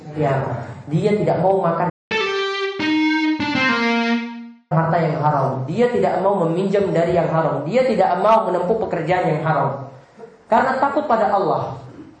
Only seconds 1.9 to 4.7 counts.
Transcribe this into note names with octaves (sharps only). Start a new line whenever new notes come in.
A4
G4
D#4
D4
C4
A#3